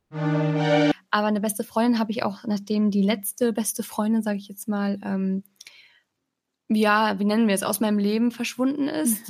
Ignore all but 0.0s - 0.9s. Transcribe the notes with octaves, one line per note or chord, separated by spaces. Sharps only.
D#3 D4
D4 A#4 D5 F#5 G5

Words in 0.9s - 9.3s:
Aber eine beste Freundin habe ich auch, nachdem die letzte beste Freundin, sage ich jetzt mal, ähm, ja, wie nennen wir es, aus meinem Leben verschwunden ist.